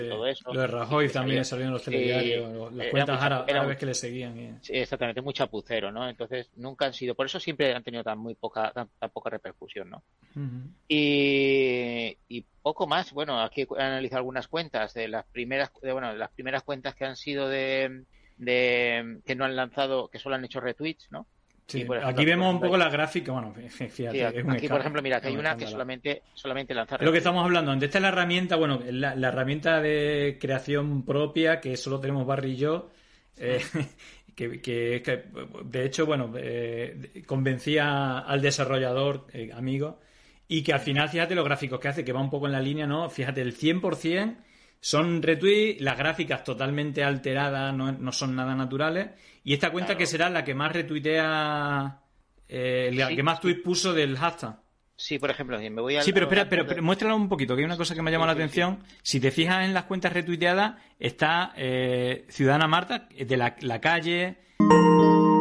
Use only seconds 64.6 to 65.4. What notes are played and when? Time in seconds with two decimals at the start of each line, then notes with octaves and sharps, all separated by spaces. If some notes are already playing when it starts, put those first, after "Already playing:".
Already playing: F3 G#3 D#4 C6
64.70 F3 A#4 A#5
64.99 G#3 D#4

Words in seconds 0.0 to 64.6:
y todo eso. Lo de Rajoy Y que también en los telediarios, las era cuentas mucha- era árabes un- que le seguían. y- Sí, exactamente, muy chapucero, ¿no? Entonces nunca han sido, por eso siempre han tenido tan muy poca, tan, tan poca repercusión, ¿no? Y, y poco más, bueno, aquí he analizado algunas cuentas de las primeras, de, bueno, de las primeras cuentas que han sido de, de, que no han lanzado, que solo han hecho retweets, ¿no? Sí, ejemplo, aquí vemos un poco la gráfica, bueno, fíjate, Sí, es un aquí, por ejemplo, mira, que hay un una que solamente, solamente lanza Es lo que estamos hablando. Esta es la herramienta, bueno, la, la herramienta de creación propia que solo tenemos Barry y yo. eh, que, que- que, de hecho, bueno, eh, convencía al desarrollador, eh, amigo, y que al final, fíjate los gráficos que hace, que va un poco en la línea, ¿no? Fíjate, el 100% son retweets, las gráficas totalmente alteradas, no, no son nada naturales, y esta cuenta Claro. que será la que más retuitea, eh, la Sí, que más tweets puso del hashtag. Sí, por ejemplo, me voy a... Sí, pero espera, pero, pero muéstralo un poquito, que hay una cosa que me ha llamado Sí, la sí, atención. Si te fijas en las cuentas retuiteadas, está eh, Ciudadana Marta, de la, la calle,